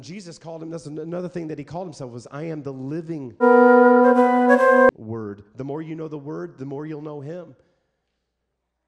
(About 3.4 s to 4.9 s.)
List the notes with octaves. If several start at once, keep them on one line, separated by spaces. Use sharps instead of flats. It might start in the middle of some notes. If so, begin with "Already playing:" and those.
Already playing: B3 A#4
C5
B3 B4
C#5
B3 C5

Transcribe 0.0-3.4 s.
Jesus called him, that's another thing that he called himself was, I am the living